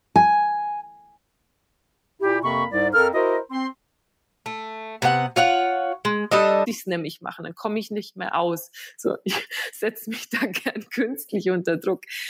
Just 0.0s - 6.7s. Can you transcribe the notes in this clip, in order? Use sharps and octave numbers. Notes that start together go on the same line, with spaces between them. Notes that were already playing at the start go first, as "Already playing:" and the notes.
G#5
A#2 E4 G4
F2 C3 A#3 B5 C#6
C2 G#2 D5
F2 A4 A#4 F5 F6
E4 F#4 A#4 C5 D#5
C4 C6
A3
C3 B3 G#4 F#5
F4 C#5 F#5
G#3
G3 D4 A4 D#5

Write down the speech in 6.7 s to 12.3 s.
ich es nämlich machen, dann komme ich nicht mehr aus. So, ich setze mich da gern künstlich unter Druck.